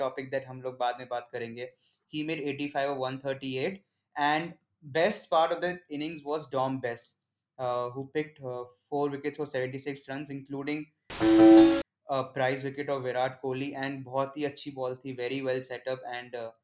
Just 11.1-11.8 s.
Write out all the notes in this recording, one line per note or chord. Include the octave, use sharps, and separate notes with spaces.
A2
A2
C#4